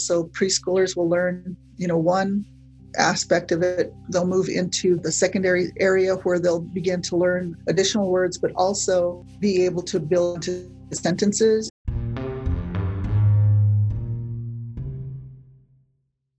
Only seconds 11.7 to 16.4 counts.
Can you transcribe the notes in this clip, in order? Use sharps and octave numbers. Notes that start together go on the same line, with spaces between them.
A#2
C3
F2
G2
G#2
A#2
C3